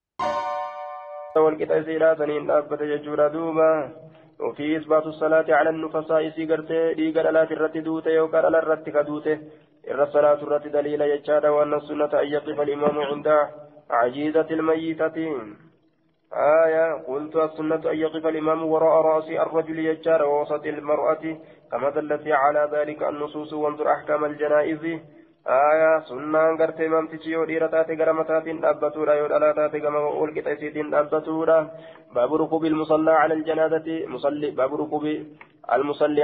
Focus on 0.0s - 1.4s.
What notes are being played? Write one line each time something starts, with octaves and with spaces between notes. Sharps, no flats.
D5 F#5 A#5 C6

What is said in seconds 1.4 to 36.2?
والكتا سيرا سنين نابة يجورا دوما وفي إثبات الصلاة على النفساء سيقرتي ديقر لا ترتي دوتي يوكر لا الرتي كدوتي إر الصلاة الرتي دليل يجاد وأن السنة أن يقف الإمام عند عجيزة الميتة آية قلت السنة أن يقف الإمام وراء رأس الرجل يجار ووسط المرأة كما دلت على ذلك النصوص وانظر أحكام الجنائز. آية سنة قرت إمام تشيو ديرتات قرمتات أبتورا يودالا تات قم والقط إسيتين أبتورا باب ركوب المصلى على الجنازة مصلي باب ركوب المصلي